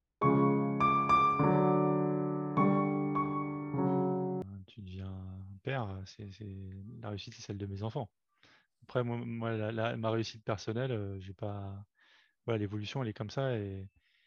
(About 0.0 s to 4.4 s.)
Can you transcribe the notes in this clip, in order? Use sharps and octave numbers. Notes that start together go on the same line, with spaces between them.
C#3 F3 G#3 C#6
D6
D6
D3 F#3
D3 G3 C#6
C#6
C#3 F#3